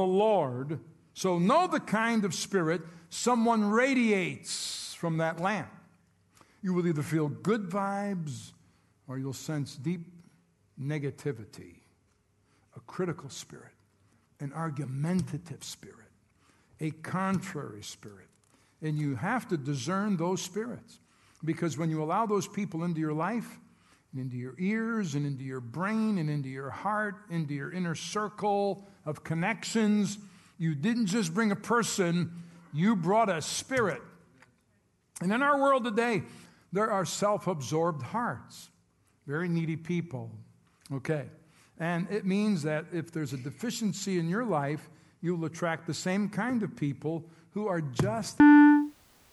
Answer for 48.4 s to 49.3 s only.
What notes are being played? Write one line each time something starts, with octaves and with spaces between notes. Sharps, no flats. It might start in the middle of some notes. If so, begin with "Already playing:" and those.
Already playing: D4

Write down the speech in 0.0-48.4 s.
Lord. So know the kind of spirit someone radiates from that lamp. You will either feel good vibes or you'll sense deep negativity, a critical spirit, an argumentative spirit, a contrary spirit. And you have to discern those spirits. Because when you allow those people into your life, and into your ears, and into your brain, and into your heart, into your inner circle of connections, you didn't just bring a person, you brought a spirit. And in our world today, there are self absorbed hearts, very needy people. Okay. And it means that if there's a deficiency in your life, you'll attract the same kind of people who are just